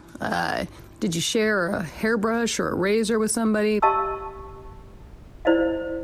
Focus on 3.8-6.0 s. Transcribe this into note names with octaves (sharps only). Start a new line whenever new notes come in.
G4 D#5 F5 A5 C#6 E6
E4 C5 D5 D#5 F5